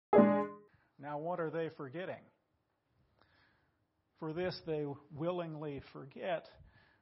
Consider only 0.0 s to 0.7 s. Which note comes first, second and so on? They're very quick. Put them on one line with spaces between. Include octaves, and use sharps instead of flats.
G#4 D4 G#3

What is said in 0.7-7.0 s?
Now, what are they forgetting? For this, they willingly forget